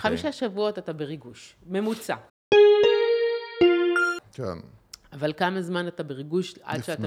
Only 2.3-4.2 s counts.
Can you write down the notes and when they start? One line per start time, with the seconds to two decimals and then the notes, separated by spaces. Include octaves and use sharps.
2.52 G#4
2.83 A#4
3.61 F4
3.96 F6